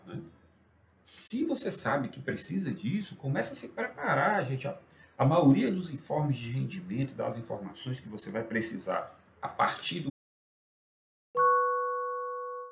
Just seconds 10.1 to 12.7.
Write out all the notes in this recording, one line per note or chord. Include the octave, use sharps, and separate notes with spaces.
B4 C#6 F#6